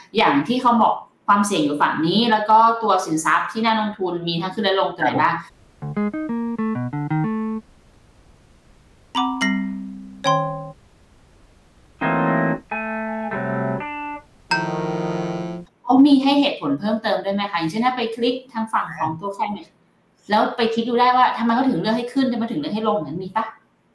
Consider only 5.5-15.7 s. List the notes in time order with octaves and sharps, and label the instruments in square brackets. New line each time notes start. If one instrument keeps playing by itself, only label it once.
[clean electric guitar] D2
G#3
D#4
A#3
A3
B2
D3
D#3
A3
[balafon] C4 F#5 [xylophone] A#5 B5 D6
[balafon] G3 C4 [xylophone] A#6 C7 F#7
[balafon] D#3 C#4 G#5 [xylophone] C#5 G5 C6
[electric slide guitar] E3 F#3 A3 A#3 C4 D#4
A3 G#5
C3 F#3 G3 A3
D4
[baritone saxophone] A2 [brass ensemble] D#3 [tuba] F3 [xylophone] A#5 G6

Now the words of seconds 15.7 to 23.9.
เขามีให้เหตุผลเพิ่มเติมด้วยไหมคะอย่างเช่นถ้าไปคลิกทางฝั่งของตัวแฟนเนี่ยแล้วไปคลิกดูได้ว่าทำไมเขาถึงเลือกให้ขึ้นทำไมถึงเลือกให้ลงนั้นมีปะ